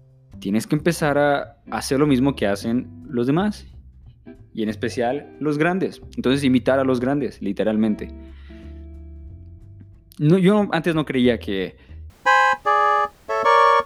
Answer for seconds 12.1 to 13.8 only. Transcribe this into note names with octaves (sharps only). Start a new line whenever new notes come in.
C5 G#5 B5
G#4 D5
A4 C#5 E5
A#4 C#5 D5 C#6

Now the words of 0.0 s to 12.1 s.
tienes que empezar a hacer lo mismo que hacen los demás y en especial los grandes. Entonces imitar a los grandes, literalmente. No, yo antes no creía que